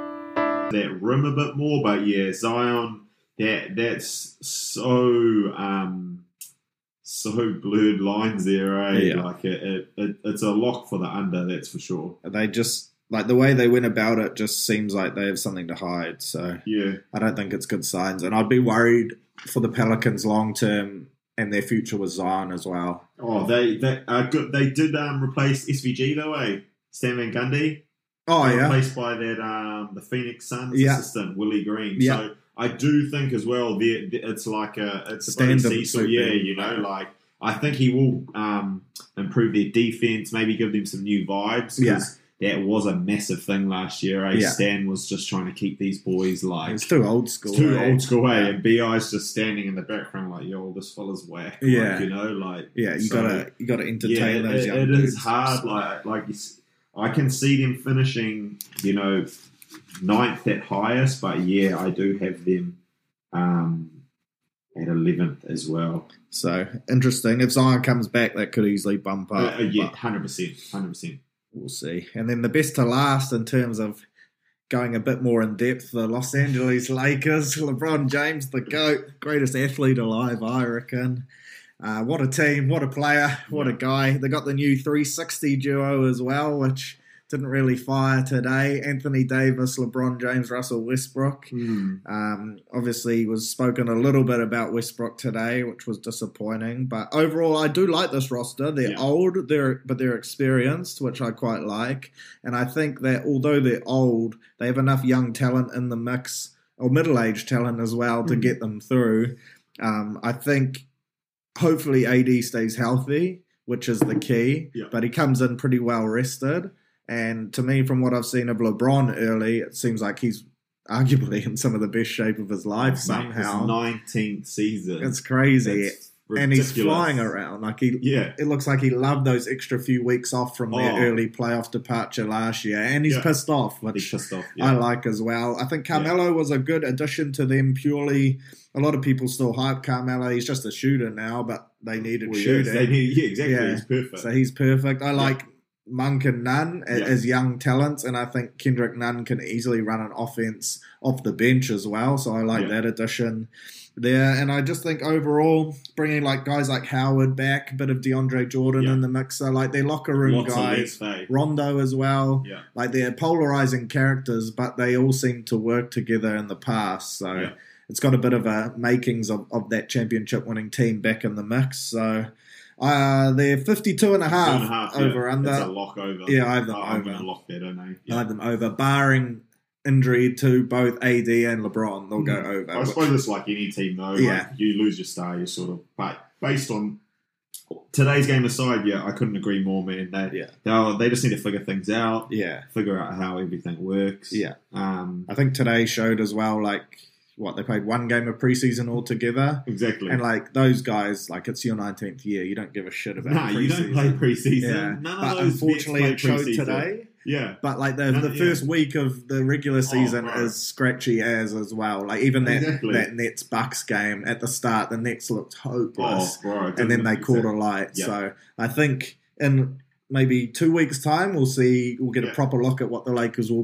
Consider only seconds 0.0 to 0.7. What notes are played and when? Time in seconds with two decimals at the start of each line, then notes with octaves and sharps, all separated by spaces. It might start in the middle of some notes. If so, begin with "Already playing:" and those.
Already playing: D4 E4
0.36 D4 E4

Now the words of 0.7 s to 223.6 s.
that rim a bit more. But yeah, Zion, that that's so um so blurred lines there, eh? Yeah. Like it, it, it, it's a lock for the under, that's for sure. They just like the way they went about it just seems like they have something to hide. So Yeah, I don't think it's good signs, and I'd be worried for the Pelicans long term and their future with Zion as well. Oh, they they uh, good. They did um replace SVG though, eh? Stan Van Gundy. Oh yeah, replaced by that um the Phoenix Suns Yeah. assistant Willie Green. Yeah. So I do think as well that it's like a it's a Stand up seesaw. Yeah, you know, like I think he will um improve their defense, maybe give them some new vibes. Yeah. That was a massive thing last year. Eh? Yeah. Stan was just trying to keep these boys like it's too old school. it's too eh? old school way, Yeah. and Bi's just standing in the background like, "Yo, this fella's whack." Yeah. like, you know, like Yeah, you so- gotta you gotta entertain yeah, those it- young it dudes. is hard. Like, like I can see them finishing, you know, ninth at highest, but yeah, I do have them um, at eleventh as well. So interesting. If Zion comes back, that could easily bump Uh, up. uh, yeah, hundred percent, hundred percent. We'll see. And then the best to last in terms of going a bit more in depth, the Los Angeles Lakers, LeBron James, the GOAT, greatest athlete alive, I reckon. Uh, what a team, what a player, what a guy. They got the new 360 duo as well, which didn't really fire today. Anthony Davis, LeBron James, Russell Westbrook. Um, obviously, was spoken a little bit about Westbrook today, which was disappointing. But overall, I do like this roster. They're Yeah. old, they're but they're experienced, which I quite like. And I think that although they're old, they have enough young talent in the mix, or middle-aged talent as well, to Mm. get them through. Um, I think hopefully AD stays healthy, which is the key. Yeah. But he comes in pretty well rested. And to me, from what I've seen of LeBron early, it seems like he's arguably in some of the best shape of his life somehow. nineteenth season. It's crazy. That's and he's flying around. Like he Yeah, it looks like he loved those extra few weeks off from their Oh. early playoff departure last year. And he's Yeah. pissed off, he's pissed off. I like as well. I think Carmelo was a good addition to them purely. A lot of people still hype Carmelo. He's just a shooter now, but they needed Well, yeah, shooting. they need- yeah, exactly. Yeah. He's perfect. So he's perfect. I like Monk and Nunn Yeah. as young talents, and I think Kendrick Nunn can easily run an offense off the bench as well. So I like Yeah. that addition there. And I just think overall, bringing like guys like Howard back, a bit of DeAndre Jordan Yeah. in the mixer, like their locker room Lots guys? Rondo as well. Yeah. Like they're polarizing characters, but they all seem to work together in the past. So it's got a bit of a makings of, of that championship winning team back in the mix. So Uh, they're 52 and a half, and a half, over yeah. under. That's a lock over. Yeah, I have them Oh, I'm over. going lock that, don't I? I have them over, barring injury to both AD and LeBron. They'll go over. Hmm. I suppose it's like any team, though. Yeah. Like, you lose your star, you sort of. But based on today's game aside, yeah, I couldn't agree more, man. They, Yeah. they, they just need to figure things out, yeah, figure out how everything works. yeah. Um, I think today showed as well, like, what, they played one game of preseason altogether. exactly. And, like, those guys, like, it's your 19th year. You don't give a shit about nah, you don't play preseason. Yeah. None but of those unfortunately, it showed today. Yeah. But like the, No, the yeah. first week of the regular oh, season bro. is scratchy as as well. Like even that Exactly. that Nets Bucks game at the start, the Nets looked Oh, hopeless, bro. and then they caught a light. Yeah. So I think in maybe two weeks' time, we'll see. We'll get a proper look at what the Lakers will